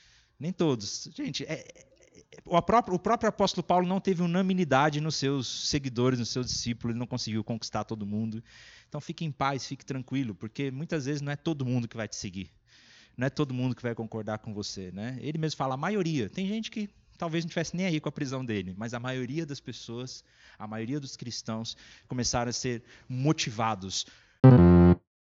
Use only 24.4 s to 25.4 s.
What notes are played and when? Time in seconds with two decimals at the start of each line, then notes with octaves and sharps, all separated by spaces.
24.44 C3
24.51 B2
24.58 F2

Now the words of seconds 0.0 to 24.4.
Nem todos. Gente, é, o próprio, o próprio apóstolo Paulo não teve unanimidade nos seus seguidores, nos seus discípulos, ele não conseguiu conquistar todo mundo. Então fique em paz, fique tranquilo, porque muitas vezes não é todo mundo que vai te seguir. Não é todo mundo que vai concordar com você. Né? Ele mesmo fala, a maioria. Tem gente que talvez não tivesse nem aí com a prisão dele, mas a maioria das pessoas, a maioria dos cristãos começaram a ser motivados